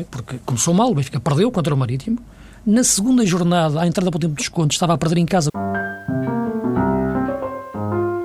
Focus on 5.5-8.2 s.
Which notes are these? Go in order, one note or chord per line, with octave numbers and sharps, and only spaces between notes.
G2
G6
C3
A#3
A3
B2
C2
C4
C#5
C5
G#2
F4